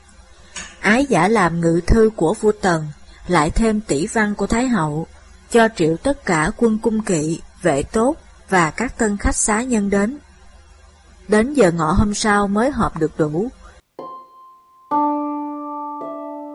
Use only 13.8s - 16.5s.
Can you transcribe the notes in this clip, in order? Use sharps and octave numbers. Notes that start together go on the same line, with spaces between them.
C6
D4
E5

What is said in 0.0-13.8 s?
Ái giả làm ngự thư của vua Tần, lại thêm tỷ văn của Thái hậu, cho triệu tất cả quân cung kỵ, vệ tốt và các tân khách xá nhân đến. Đến giờ ngọ hôm sau mới họp được đủ.